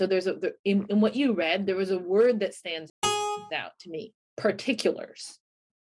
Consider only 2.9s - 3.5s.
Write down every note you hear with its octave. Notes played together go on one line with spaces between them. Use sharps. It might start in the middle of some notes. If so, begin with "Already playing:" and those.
G#4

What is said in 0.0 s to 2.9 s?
So there's a there, in, in what you read, there was a word that stands